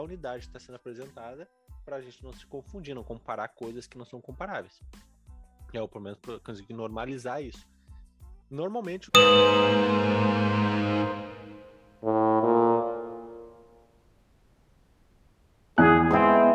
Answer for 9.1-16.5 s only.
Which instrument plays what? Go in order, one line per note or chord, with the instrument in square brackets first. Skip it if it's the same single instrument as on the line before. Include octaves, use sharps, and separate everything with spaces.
[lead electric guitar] G#2 [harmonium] A#3 C5 [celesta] B4 E7 F#7 [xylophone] D#6
[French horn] A2
A#2
[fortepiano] E2 E4 F#6 [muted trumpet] G#4
[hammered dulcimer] G#3 B3 E4 [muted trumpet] C4 [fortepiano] G5 C6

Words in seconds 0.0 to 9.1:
unidade que está sendo apresentada para a gente não se confundir, não comparar coisas que não são comparáveis. É, ou pelo menos conseguir normalizar isso. Normalmente